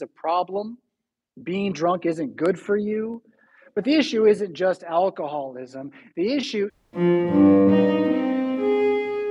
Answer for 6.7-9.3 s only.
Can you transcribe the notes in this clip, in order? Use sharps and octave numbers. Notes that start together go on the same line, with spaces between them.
F3
G2
D#4
C4
G#4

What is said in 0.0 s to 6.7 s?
a problem. Being drunk isn't good for you. But the issue isn't just alcoholism. The issue